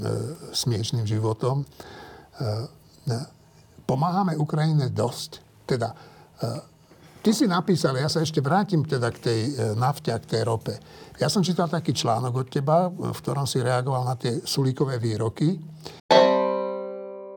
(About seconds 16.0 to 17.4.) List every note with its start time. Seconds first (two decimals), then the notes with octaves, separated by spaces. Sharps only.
16.11 G3 C4 E5 A5